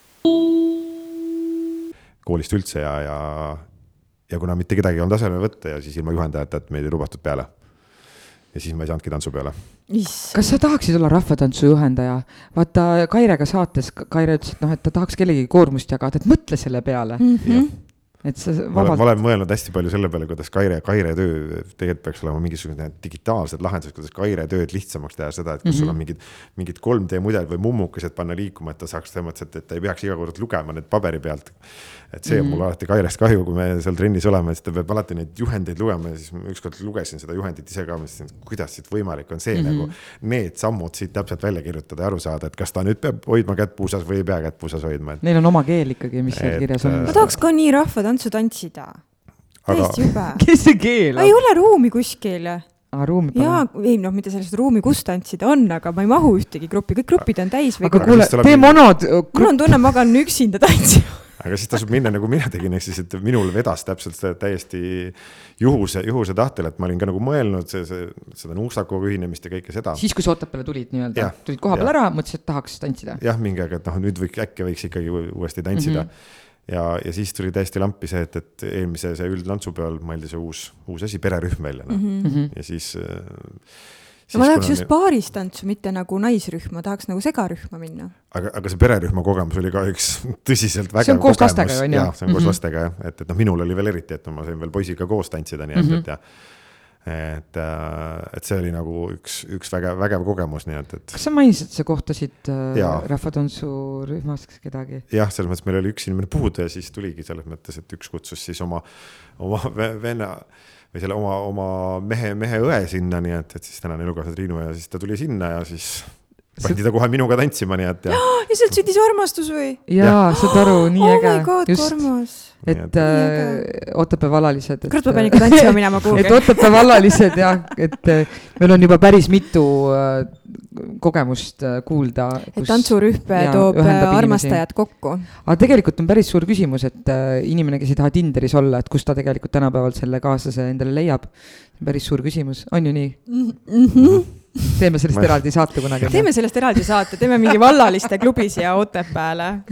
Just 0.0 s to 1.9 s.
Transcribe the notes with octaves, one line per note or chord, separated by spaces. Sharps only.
E4